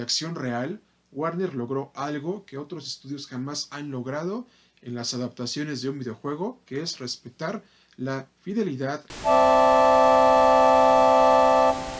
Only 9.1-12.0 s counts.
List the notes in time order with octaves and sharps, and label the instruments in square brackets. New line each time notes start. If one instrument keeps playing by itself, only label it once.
[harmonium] C4 D5 E5 A5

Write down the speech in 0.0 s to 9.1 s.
acción real, Warner logró algo que otros estudios jamás han logrado en las adaptaciones de un videojuego, que es respetar la fidelidad,